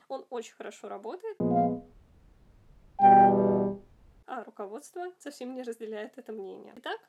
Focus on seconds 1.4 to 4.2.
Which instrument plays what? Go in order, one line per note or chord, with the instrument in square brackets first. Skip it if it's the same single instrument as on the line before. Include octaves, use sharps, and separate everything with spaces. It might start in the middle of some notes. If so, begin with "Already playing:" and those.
Already playing: [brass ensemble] A#2 F3 G#3 B3
F5
E2 B2 G3 G5